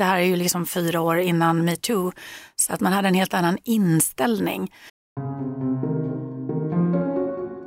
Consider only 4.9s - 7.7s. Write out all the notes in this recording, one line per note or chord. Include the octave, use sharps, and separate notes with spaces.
C#3
C3
C3
D#3
C3
D#3
F3
C#4
F#4
F#4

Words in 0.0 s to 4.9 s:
Det här är ju liksom fyra år innan metoo. Så att man hade en helt annan inställning.